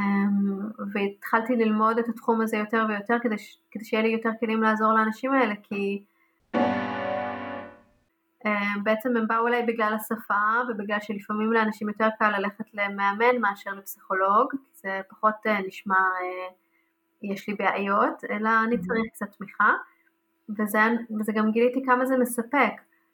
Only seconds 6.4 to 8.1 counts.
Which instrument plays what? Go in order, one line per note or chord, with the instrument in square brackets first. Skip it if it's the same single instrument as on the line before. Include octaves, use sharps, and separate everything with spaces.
[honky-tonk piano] G2 A#2 B3 C#4 D4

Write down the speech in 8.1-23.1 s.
אמ, בעצם הם באו אליי בגלל השפה ובגלל שלפעמים לאנשים יותר קל ללכת למאמן מאשר לפסיכולוג זה פחות אה, נשמע אה, יש לי בעיות אלא אני. צריך קצת תמיכה וזה, וזה גם גיליתי כמה זה מספק